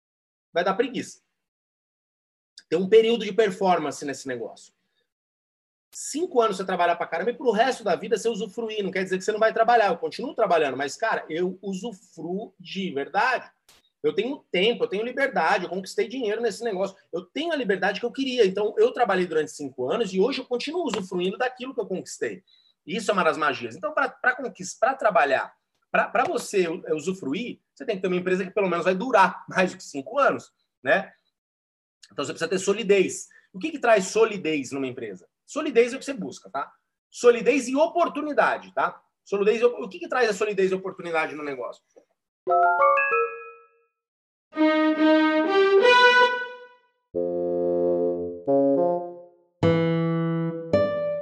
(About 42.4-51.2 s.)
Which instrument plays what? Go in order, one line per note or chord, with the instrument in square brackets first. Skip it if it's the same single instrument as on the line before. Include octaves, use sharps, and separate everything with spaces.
[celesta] F#4 C5 F5 E6
A5 F6
C#5 C#6 D6 C#7
G#6 D#7 E7
A#4 E6 D#7
[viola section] D#4
D#4
G4
B4
[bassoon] F2
C#3
F3
[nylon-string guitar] E3
D5